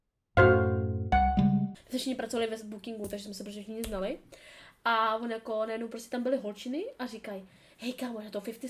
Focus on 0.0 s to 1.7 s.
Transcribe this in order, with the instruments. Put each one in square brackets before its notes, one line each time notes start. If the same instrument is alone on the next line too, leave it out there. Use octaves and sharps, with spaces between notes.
[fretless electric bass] F#2 A2 [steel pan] F#4 C5 F5
[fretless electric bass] C2 [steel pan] F#5
[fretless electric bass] C#3 G3 G#3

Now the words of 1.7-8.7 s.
My všichni pracovali ve bookingu, takže jsme se prostě všichni znali. A on jako najednou prostě tam byly holčiny a říkají, hej kámo, je to 50